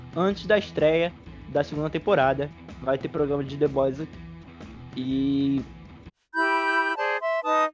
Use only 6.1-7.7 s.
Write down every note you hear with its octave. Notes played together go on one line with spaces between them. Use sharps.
E4 G4 B5 G6
G#4 C5 D5 A5
E5 C6
D#4 B4 A5 D#6